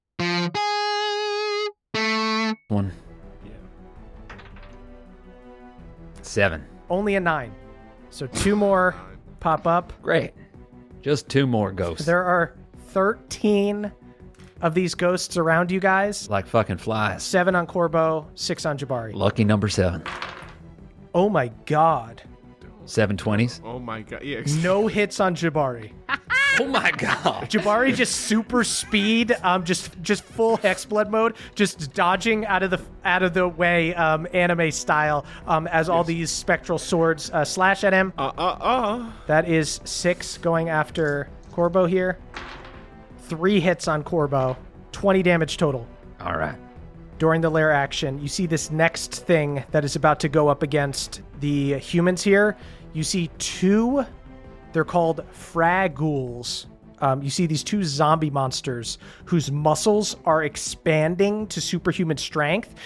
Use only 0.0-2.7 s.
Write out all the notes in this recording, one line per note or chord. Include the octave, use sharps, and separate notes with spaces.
F3
G#4
A3